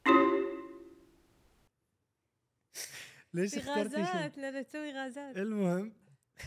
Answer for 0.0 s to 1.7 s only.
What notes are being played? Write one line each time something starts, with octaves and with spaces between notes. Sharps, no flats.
C#4 E4 F4 G4 C#5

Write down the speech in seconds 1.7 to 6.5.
ليش؟ غازات لأن تسوي غازات. المهم